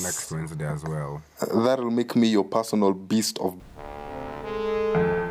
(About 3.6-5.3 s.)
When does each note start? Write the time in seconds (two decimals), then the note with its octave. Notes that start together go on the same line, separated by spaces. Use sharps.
3.75 D2
4.06 C3
4.43 G#3 A4
4.95 F2